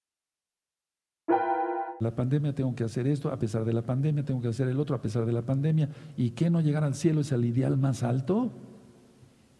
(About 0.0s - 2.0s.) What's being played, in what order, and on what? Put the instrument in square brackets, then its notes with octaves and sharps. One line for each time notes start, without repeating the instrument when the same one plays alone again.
[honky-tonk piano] E4 F4 A#4 B4 G5